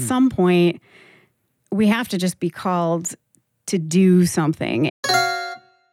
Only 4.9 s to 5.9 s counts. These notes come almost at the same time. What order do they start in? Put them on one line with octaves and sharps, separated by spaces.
C#5 F#4 F5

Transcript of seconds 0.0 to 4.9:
some point, we have to just be called to do something.